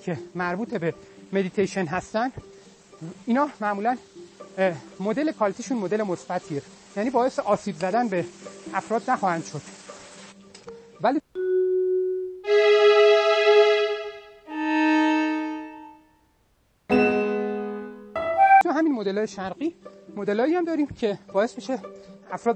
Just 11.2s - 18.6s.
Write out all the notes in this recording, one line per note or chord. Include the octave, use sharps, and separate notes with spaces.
F#4
G#4 E5
D#4 A4
G#3 B3 E7
E5
G5